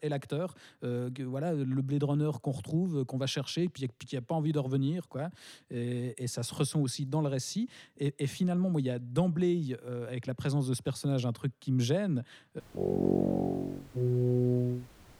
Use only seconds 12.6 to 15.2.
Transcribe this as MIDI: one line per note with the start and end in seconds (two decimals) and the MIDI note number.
12.74 13.81 30
13.94 14.77 47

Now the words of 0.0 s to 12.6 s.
et l'acteur, euh, voilà, le Blade Runner qu'on retrouve, euh, qu'on va chercher, puis, puis qui a pas envie de revenir, quoi. Et, et ça se ressent aussi dans le récit. Et, et finalement, moi, il y a d'emblée, avec la présence de ce personnage, un truc qui me gêne